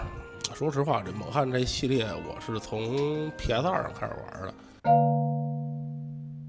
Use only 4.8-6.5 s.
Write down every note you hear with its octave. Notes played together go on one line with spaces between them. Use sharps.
D3 A#3 B4 D5 F5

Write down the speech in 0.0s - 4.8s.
说实话，这猛汉这系列我是从 PS 二上开始玩的，